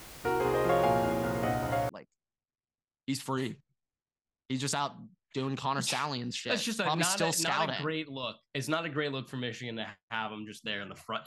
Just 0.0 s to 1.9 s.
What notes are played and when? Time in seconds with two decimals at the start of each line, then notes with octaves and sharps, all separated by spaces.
0.24 C2 F#4 A#4
0.40 C2 G#4 C5
0.54 C5 D#5
0.64 F3
0.69 C#5 F5
0.83 A#2 F5 G#5
1.03 C2
1.23 C2
1.43 A#1 D#5 F#5
1.63 A#1
1.72 C#5 F5